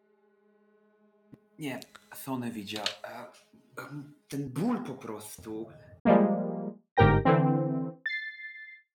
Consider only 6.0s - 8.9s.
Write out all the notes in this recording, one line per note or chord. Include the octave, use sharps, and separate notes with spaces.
F3 G3 G#3 A#3
G1 G#2 G4 A#4 G5 A#6
D3 E3 C4
A6 C7